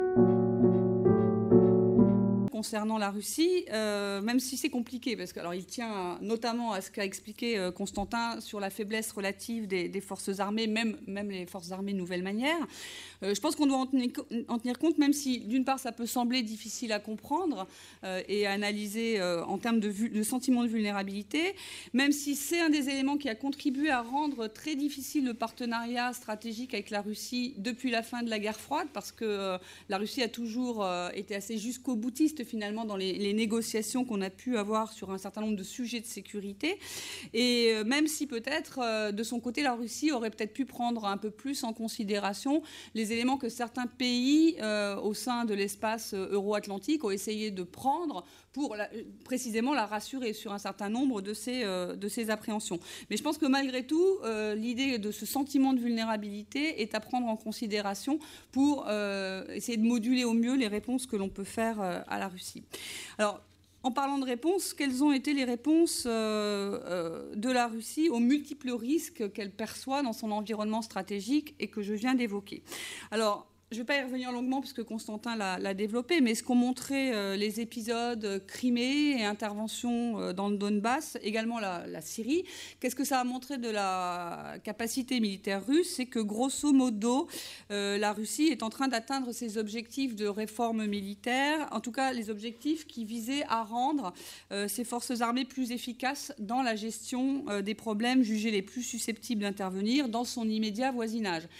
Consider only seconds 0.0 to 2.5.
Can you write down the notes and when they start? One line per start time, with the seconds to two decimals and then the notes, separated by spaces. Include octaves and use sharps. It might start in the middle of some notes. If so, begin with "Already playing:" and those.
Already playing: F#4
0.16 A#2 F#3
0.60 A#2 F#3
1.05 A2 F#3 G4
1.50 A#2 F#3 A4
1.95 A#2 G3